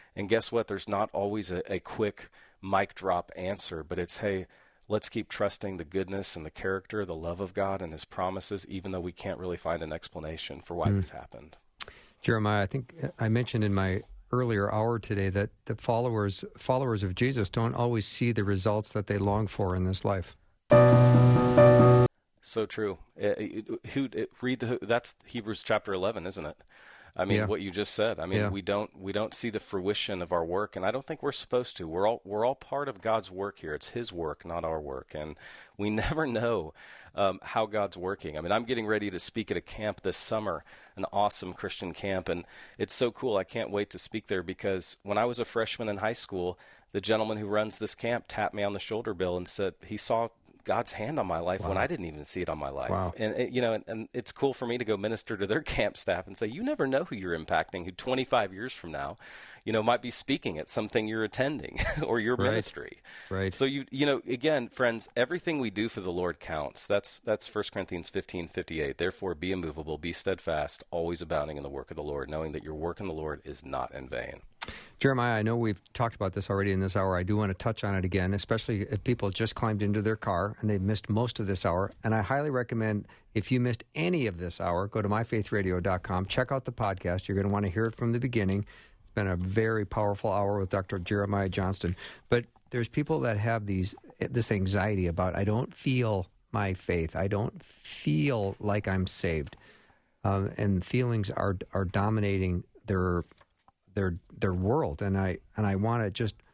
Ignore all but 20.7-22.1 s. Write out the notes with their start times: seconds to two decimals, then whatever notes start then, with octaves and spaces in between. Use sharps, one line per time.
20.71 B2 D5
20.92 B2
21.14 B2
21.36 B2
21.57 B2 D5
21.79 B2